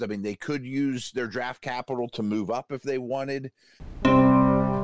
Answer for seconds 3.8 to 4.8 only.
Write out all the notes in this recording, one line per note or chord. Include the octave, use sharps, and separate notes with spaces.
C3 G3 C4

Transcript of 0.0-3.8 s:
I mean, they could use their draft capital to move up if they wanted.